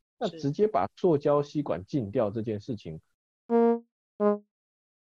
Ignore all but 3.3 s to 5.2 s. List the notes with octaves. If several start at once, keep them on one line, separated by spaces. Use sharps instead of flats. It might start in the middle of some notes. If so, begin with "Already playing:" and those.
A#3
G#3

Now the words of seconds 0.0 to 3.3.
那直接把塑胶吸管禁掉这件事情，